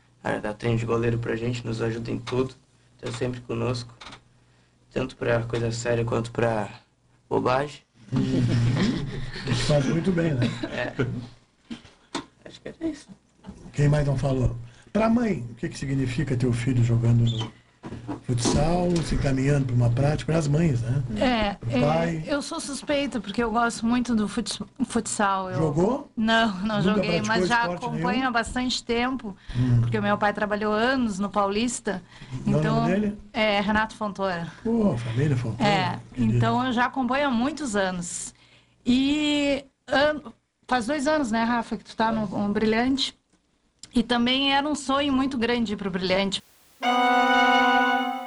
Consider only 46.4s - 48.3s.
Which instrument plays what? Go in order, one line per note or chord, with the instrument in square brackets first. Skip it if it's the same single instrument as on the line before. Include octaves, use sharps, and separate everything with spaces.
[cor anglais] B3 [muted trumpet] C4 [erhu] F#5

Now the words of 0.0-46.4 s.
dá treino de goleiro pra gente, nos ajuda em tudo, está sempre conosco, tanto pra coisa séria quanto pra bobagem. Faz muito bem, né? É. Acho que é isso. Quem mais não falou? Pra mãe, o que, que significa teu filho jogando no futsal, se encaminhando para uma prática? Para as mães, né? É, pai. é, eu sou suspeita porque eu gosto muito do futs- futsal. Eu- Jogou? Não, não Nunca joguei, mas já acompanho nenhum? há bastante tempo, Hum. porque o meu pai trabalhou anos no Paulista. Qual o Então, nome dele? é Renato Fontoura. Pô, família Fontoura. É, então eu já acompanho há muitos anos. E an- faz dois anos, né, Rafa, que tu tá no, no Brilhante. E também era um sonho muito grande para o Brilhante,